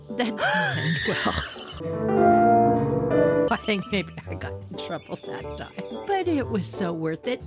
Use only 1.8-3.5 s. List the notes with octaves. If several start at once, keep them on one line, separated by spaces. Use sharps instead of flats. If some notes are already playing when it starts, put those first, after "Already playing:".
Already playing: G1 E3
A3
G4
A#1 F4
A#3
C#2
E3
E3 D4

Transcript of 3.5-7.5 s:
I think maybe I got in trouble that time. But it was so worth it.